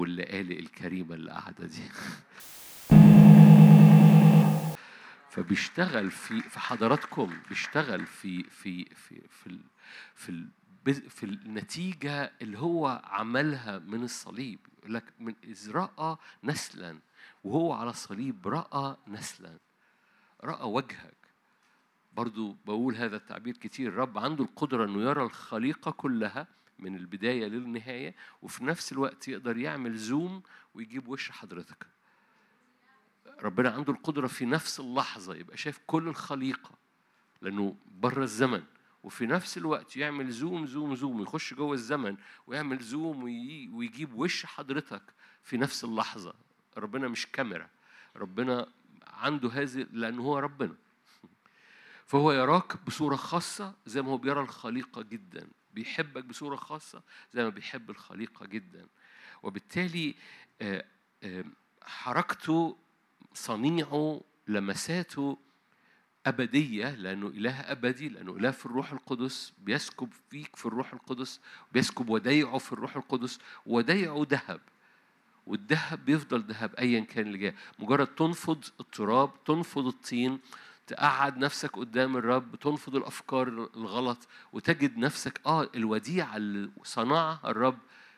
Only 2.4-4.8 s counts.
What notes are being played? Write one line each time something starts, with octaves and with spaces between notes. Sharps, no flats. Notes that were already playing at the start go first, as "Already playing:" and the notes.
D#3 E3 G#3